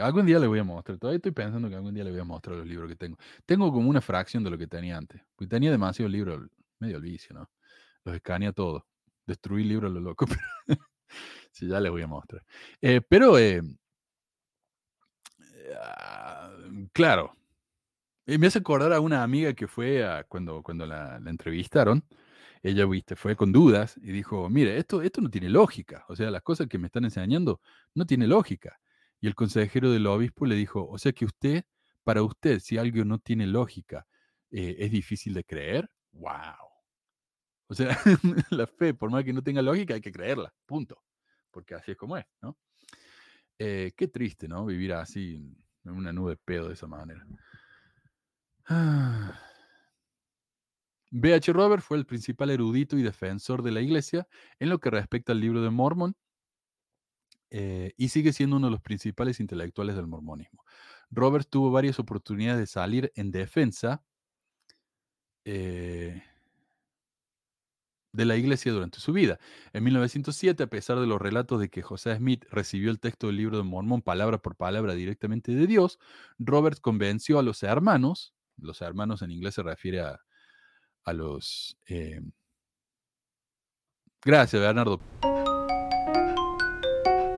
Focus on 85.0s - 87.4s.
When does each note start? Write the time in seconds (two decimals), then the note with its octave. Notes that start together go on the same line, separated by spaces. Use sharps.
85.23 C#4 A#5
85.46 D#6
85.69 F#5
85.91 F#5
86.07 D#4
86.14 F4 F#5
86.37 C6
86.60 F#6
86.83 C5
87.05 F#4 F#5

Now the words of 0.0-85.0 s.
Algún día le voy a mostrar. Todavía estoy pensando que algún día le voy a mostrar los libros que tengo. Tengo como una fracción de lo que tenía antes. Tenía demasiados libros, medio al vicio, ¿no? Los escanea todos. Destruí libros a lo loco. Pero sí, ya les voy a mostrar. Eh, pero, eh, ah, claro. Eh, me hace acordar a una amiga que fue a, cuando, cuando la entrevistaron ella viste, fue con dudas y dijo, mire, esto, esto no tiene lógica, o sea, las cosas que me están enseñando no tiene lógica. Y el consejero del obispo le dijo, o sea que usted, para usted, si algo no tiene lógica, eh, es difícil de creer. ¡Wow! O sea, la fe, por más que no tenga lógica, hay que creerla, punto. Porque así es como es, ¿no? Eh, qué triste, ¿no? Vivir así en una nube de pedo de esa manera. Ah. B.H. Robert fue el principal erudito y defensor de la iglesia en lo que respecta al libro de Mormon eh, y sigue siendo uno de los principales intelectuales del mormonismo. Robert tuvo varias oportunidades de salir en defensa eh, de la iglesia durante su vida. En 1907, a pesar de los relatos de que José Smith recibió el texto del libro de Mormón palabra por palabra directamente de Dios, Robert convenció a los hermanos, los hermanos en inglés se refiere a los... Eh... Gracias, Bernardo.